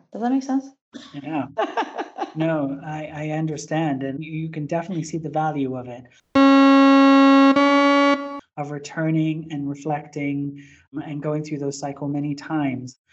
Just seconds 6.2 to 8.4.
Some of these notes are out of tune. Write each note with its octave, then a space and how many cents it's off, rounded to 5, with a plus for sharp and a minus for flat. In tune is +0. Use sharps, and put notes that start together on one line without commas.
C#4 -25
C#4 +30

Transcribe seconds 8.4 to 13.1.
of returning and reflecting and going through those cycle many times.